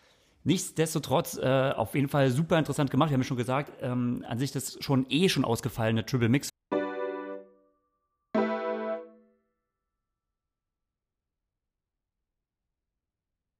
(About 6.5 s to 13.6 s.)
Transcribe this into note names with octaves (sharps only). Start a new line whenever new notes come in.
G3 D4 F#4 B4 D5
A3 E4 G4 B4 E5